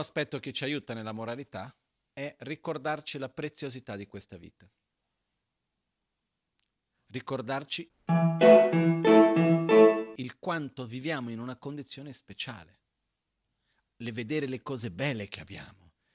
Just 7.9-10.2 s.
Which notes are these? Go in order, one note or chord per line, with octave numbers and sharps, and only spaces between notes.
E3
A3 F#4 B4 E5
E3
A3 E4 A4
E3
A3 E4 A4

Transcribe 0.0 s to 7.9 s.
aspetto che ci aiuta nella moralità è ricordarci la preziosità di questa vita. Ricordarci